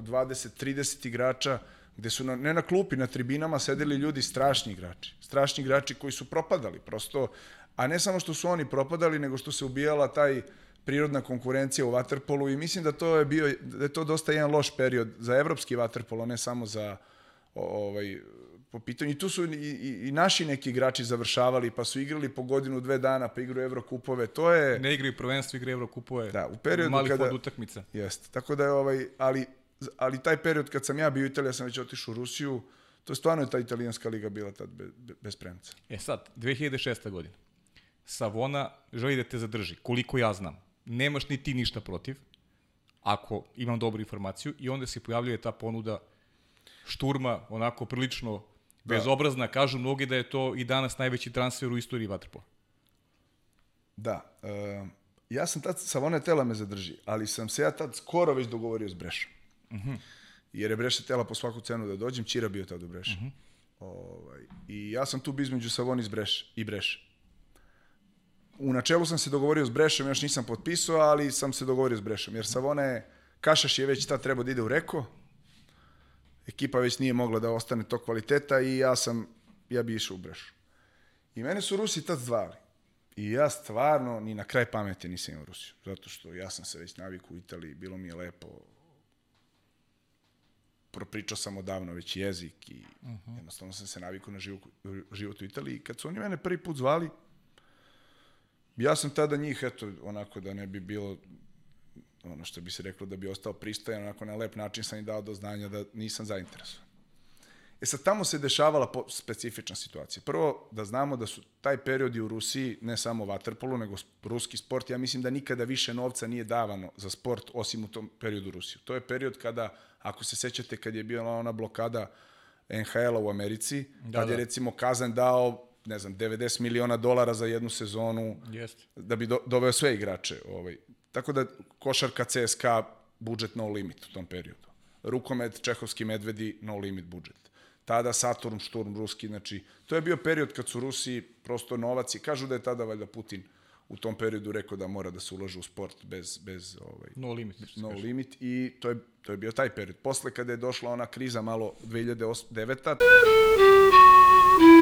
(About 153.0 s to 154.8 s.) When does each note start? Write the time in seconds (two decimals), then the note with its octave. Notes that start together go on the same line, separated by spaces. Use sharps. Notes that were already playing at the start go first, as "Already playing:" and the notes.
Already playing: B4
153.23 A4
153.56 G4
153.90 F#4
154.58 E4